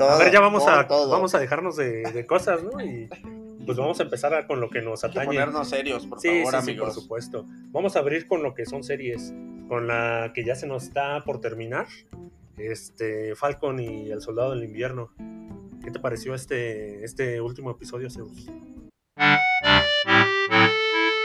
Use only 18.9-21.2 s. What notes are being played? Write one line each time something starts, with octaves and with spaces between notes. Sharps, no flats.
D3 G3 D4 F#5
D2 C3 G3 D4 D5
A2 G3 C4 E4 G4
A2 F#3 C4 E4 A4
E4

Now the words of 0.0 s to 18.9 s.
todo, a ver, ya vamos a, todo. vamos a dejarnos de, de cosas, ¿no? Y pues vamos a empezar a- con lo que nos Hay que atañe. ponernos serios, por Sí, favor, sí, sí, por amigos. supuesto. Vamos a abrir con lo que son series, con la que ya se nos está por terminar, este Falcon y el Soldado del Invierno. ¿Qué te pareció este, este último episodio, Zeus?